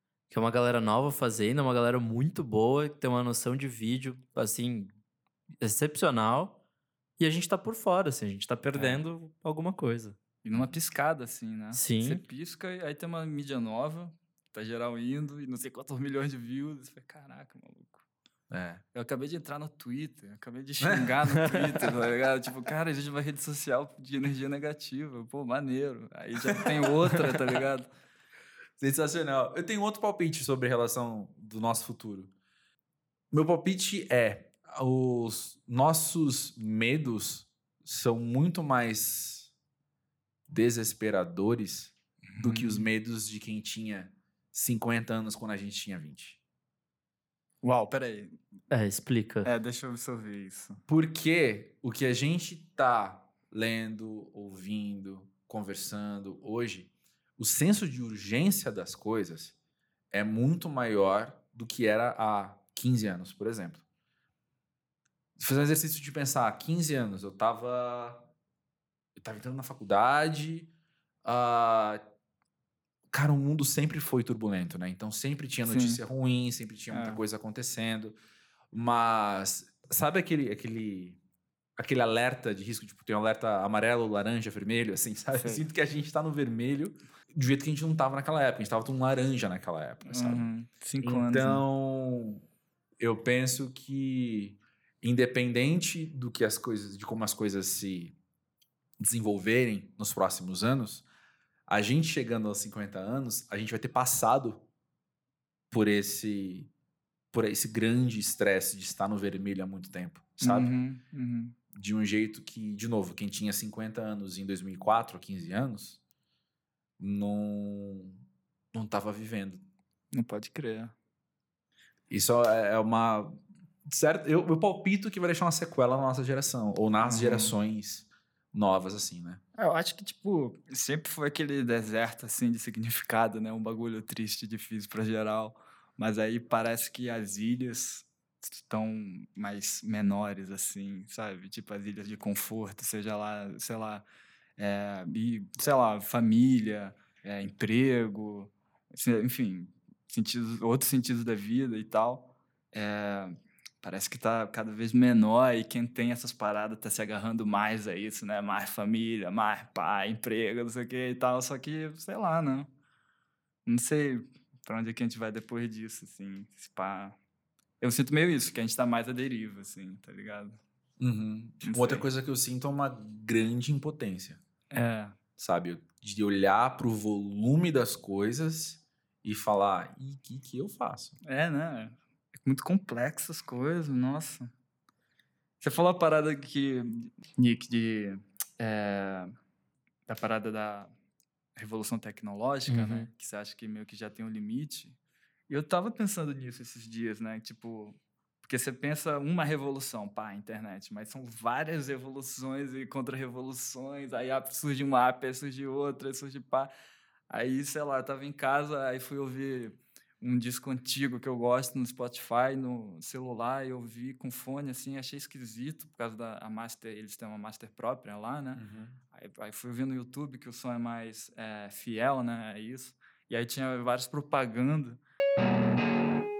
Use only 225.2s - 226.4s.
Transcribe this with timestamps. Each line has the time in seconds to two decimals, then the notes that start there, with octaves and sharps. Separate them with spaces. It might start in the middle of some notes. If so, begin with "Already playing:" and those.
Already playing: C#5
225.37 B2 G3 A#3
225.77 D3 F#3 A#3 G#4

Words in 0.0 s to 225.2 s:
Que é uma galera nova fazendo, é uma galera muito boa, que tem uma noção de vídeo, assim, excepcional. E a gente tá por fora, assim, a gente tá perdendo alguma coisa. E numa piscada, assim, né? Sim. Você pisca e aí tem uma mídia nova, tá geral indo e não sei quantos milhões de views. Você fala, caraca, maluco. É. Eu acabei de entrar no Twitter, acabei de xingar no Twitter, tá ligado? Tipo, cara, existe uma rede social de energia negativa. Pô, maneiro. Aí já tem outra, tá ligado? Sensacional. Eu tenho outro palpite sobre a relação do nosso futuro. Meu palpite é: os nossos medos são muito mais desesperadores do que os medos de quem tinha 50 anos quando a gente tinha 20. Uau, peraí. É, explica. É, deixa eu absorver isso. Porque o que a gente tá lendo, ouvindo, conversando hoje, o senso de urgência das coisas é muito maior do que era há 15 anos, por exemplo. Fazer um exercício de pensar, há 15 anos eu tava eu tava entrando na faculdade, ah, cara, o mundo sempre foi turbulento, né? Então sempre tinha Sim. notícia ruim, sempre tinha muita É. coisa acontecendo. Mas sabe aquele, aquele aquele alerta de risco, tipo, tem um alerta amarelo, laranja, vermelho, assim, sabe? Sei. Sinto que a gente tá no vermelho do jeito que a gente não tava naquela época. A gente tava tão laranja naquela época, sabe? Uhum. Cinco anos. né? Então, eu penso que independente do que as coisas, de como as coisas se desenvolverem nos próximos anos, a gente chegando aos 50 anos, a gente vai ter passado por esse por esse grande estresse de estar no vermelho há muito tempo, sabe? Uhum, uhum. De um jeito que, de novo, quem tinha 50 anos em 2004, 15 anos, não não estava vivendo. Não pode crer. Isso é uma. Certo, eu, eu palpito que vai deixar uma sequela na nossa geração, ou nas Uhum. gerações novas, assim, né? É, Eu acho que, tipo, sempre foi aquele deserto, assim, de significado, né? Um bagulho triste, difícil pra geral. Mas aí parece que as ilhas estão mais menores, assim, sabe? Tipo, as ilhas de conforto, seja lá, sei lá, é, e, sei lá, família, é, emprego, se- enfim, sentidos, outros sentidos da vida e tal. É, parece que tá cada vez menor e quem tem essas paradas tá se agarrando mais a isso, né? Mais família, mais pai, emprego, não sei o que e tal. Só que, sei lá, né? Não sei pra onde é que a gente vai depois disso, assim. Se pá. Eu sinto meio isso, que a gente tá mais à deriva, assim, tá ligado? Uhum. Outra coisa que eu sinto é uma grande impotência, É. sabe? De olhar pro volume das coisas e falar, e o que, que eu faço? É, né? Muito complexo as coisas, nossa. Você falou a parada que, Nick, de. é, da parada da revolução tecnológica, Uhum. né? Que você acha que meio que já tem um limite. E eu tava pensando nisso esses dias, né? Tipo. Porque você pensa uma revolução, pá, a internet, mas são várias evoluções e contra-revoluções. Aí surge um app, aí surge outra, aí surge pá. Aí, sei lá, eu tava em casa, aí fui ouvir um disco antigo que eu gosto no Spotify, no celular, e eu vi com fone, assim, achei esquisito, por causa da a master, eles têm uma master própria lá, né? Aí, aí fui ver no YouTube que o som é mais é, fiel, né? É isso. E aí tinha várias propagandas.